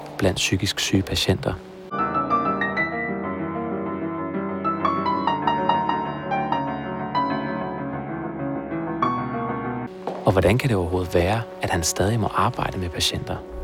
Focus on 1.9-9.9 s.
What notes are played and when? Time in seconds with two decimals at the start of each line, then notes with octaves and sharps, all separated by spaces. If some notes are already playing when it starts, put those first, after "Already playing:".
Already playing: C#3 G3 A#3 D6 F#6
1.98 E2 E6
2.14 C#3 E6
2.30 A#3 D6
2.45 G3 E6
2.61 E2 A#6
2.77 E3 B6
2.92 A#3
3.08 G3
3.23 F#2
3.39 E3
3.55 A#3
3.71 G3
3.86 F#2
4.02 E3
4.18 F#2
4.34 G3
4.49 F#2
4.64 E3 E6
4.80 F#2 C#6
4.96 G3
5.06 B5
5.12 F#2
5.27 D3 A#5
5.42 D2
5.47 A#5
5.58 F#3
5.69 A#5
5.74 D2
5.89 D3 A#5
6.05 D2
6.21 F#3
6.31 G5
6.37 D2
6.52 C#3 A#5
6.67 D2
6.84 F#3
6.99 D2
7.14 C#3 B5
7.30 D2
7.46 F#3
7.61 D2
7.78 C#3
7.93 C#2
8.09 E3
8.23 C#2
8.39 C#3
8.55 C#2
8.71 E3
8.87 C#2
9.02 B2 C#6
9.18 C#2
9.33 A#3
9.49 C#2
9.65 B2